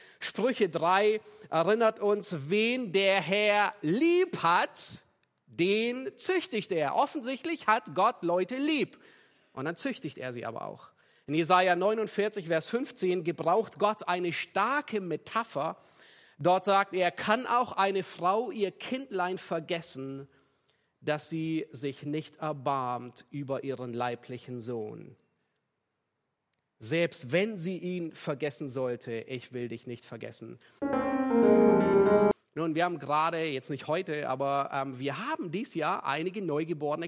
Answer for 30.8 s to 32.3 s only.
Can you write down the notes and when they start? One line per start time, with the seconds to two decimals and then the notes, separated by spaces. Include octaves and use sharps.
30.82 C#4
30.93 C4
31.30 A#3
31.43 G#3
31.55 G3
31.68 F3
31.80 G3
31.93 G3
32.06 G#3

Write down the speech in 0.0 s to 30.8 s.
Sprüche 3 erinnert uns, wen der Herr lieb hat, den züchtigt er. Offensichtlich hat Gott Leute lieb und dann züchtigt er sie aber auch. In Jesaja 49, Vers 15 gebraucht Gott eine starke Metapher. Dort sagt er, kann auch eine Frau ihr Kindlein vergessen dass sie sich nicht erbarmt über ihren leiblichen Sohn. Selbst wenn sie ihn vergessen sollte, ich will dich nicht vergessen.